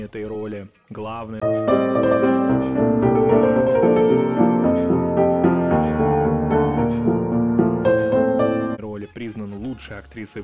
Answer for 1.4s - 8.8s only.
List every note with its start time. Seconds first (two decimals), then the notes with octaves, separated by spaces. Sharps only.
1.42 A2 D#5
1.68 G3 C4 D5
1.95 A2 D5
2.03 C5
2.11 D5
2.22 G3 C4
2.49 C2
2.75 A#2 A3 D4
3.02 C2 G4
3.15 A4
3.29 A#2 A3 D4 A#4
3.43 C5
3.56 C3 C5
3.67 C5
3.75 A#4
3.82 F3 A#3 D4 A4
3.96 A4
4.10 C3
4.37 F3 A#3 D4
4.64 F2
4.90 C3 F3
5.17 F2 G4
5.44 C3 F3
5.71 D#2
5.98 D3 A3
6.25 D#2
6.51 D3 A3 A4
6.77 A#2 A#4
7.05 F3 A3
7.32 A#2
7.59 F3 A3
7.85 A2 C5
8.12 A3 C4 C5
8.39 A2 D5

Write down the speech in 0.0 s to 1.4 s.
этой роли, главной